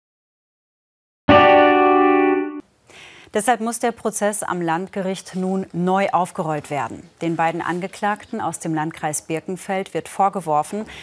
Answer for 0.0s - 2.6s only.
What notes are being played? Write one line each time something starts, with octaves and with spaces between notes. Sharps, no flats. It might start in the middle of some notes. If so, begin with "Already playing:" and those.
D4 F#4 G4 D5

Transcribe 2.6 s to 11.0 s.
Deshalb muss der Prozess am Landgericht nun neu aufgerollt werden. Den beiden Angeklagten aus dem Landkreis Birkenfeld wird vorgeworfen,